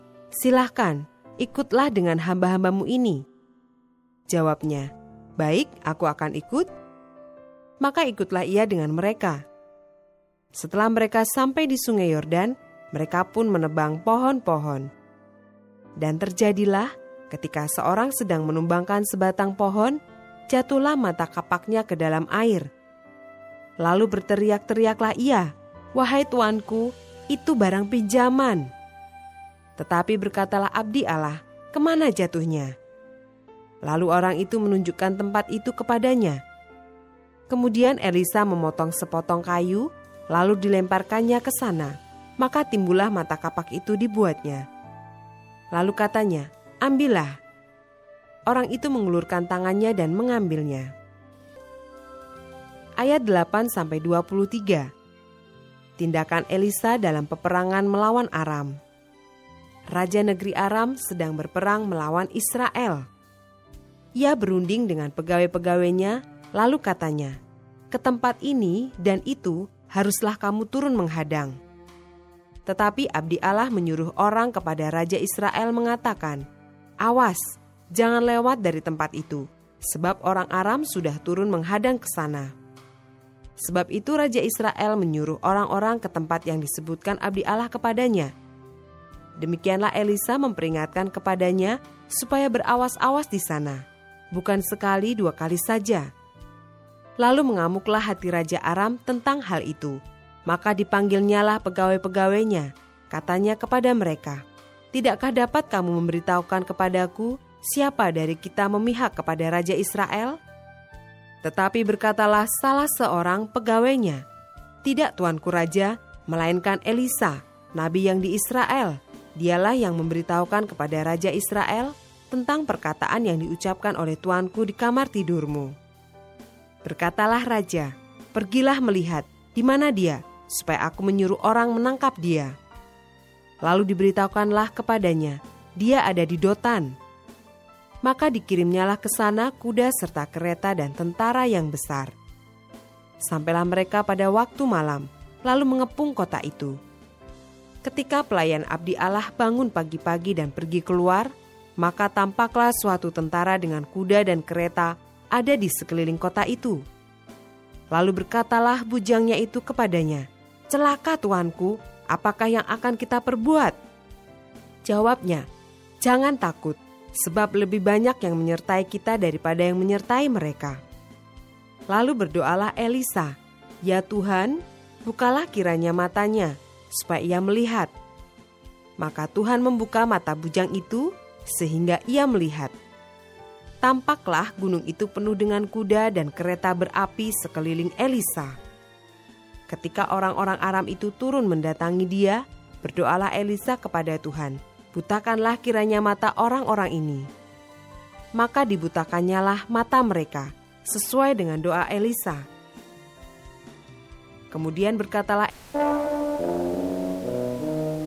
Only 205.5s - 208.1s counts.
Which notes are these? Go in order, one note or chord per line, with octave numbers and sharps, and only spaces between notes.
D4
D4
F2
F#2
B2
D#3